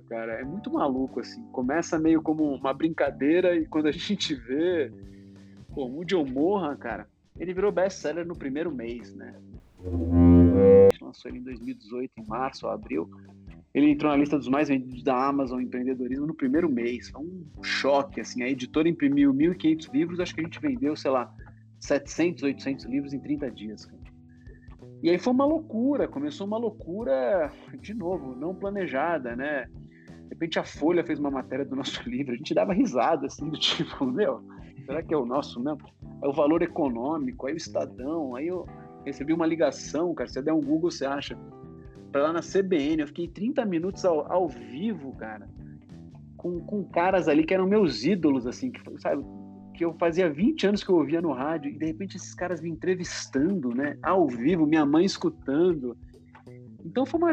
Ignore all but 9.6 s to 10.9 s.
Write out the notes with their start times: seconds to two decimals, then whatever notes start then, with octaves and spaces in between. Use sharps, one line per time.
9.80 F#2
9.87 F2
9.95 E2
10.03 F2
10.37 F#2
10.45 G2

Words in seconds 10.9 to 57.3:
gente lançou ele em 2018, em março ou abril. Ele entrou na lista dos mais vendidos da Amazon empreendedorismo no primeiro mês. Foi um choque, assim. A editora imprimiu 1.500 livros, acho que a gente vendeu, sei lá, 700, 800 livros em 30 dias. E aí foi uma loucura, começou uma loucura, de novo, não planejada, né? De repente a Folha fez uma matéria do nosso livro, a gente dava risada, assim, do tipo, meu, será que é o nosso mesmo? O valor econômico, aí o Estadão, aí eu recebi uma ligação, cara, você der um Google, você acha, pra lá na CBN, eu fiquei 30 minutos ao, ao vivo, cara, com, com caras ali que eram meus ídolos, assim, que, sabe, que eu fazia 20 anos que eu ouvia no rádio, e de repente esses caras me entrevistando, né, ao vivo, minha mãe escutando. Então foi uma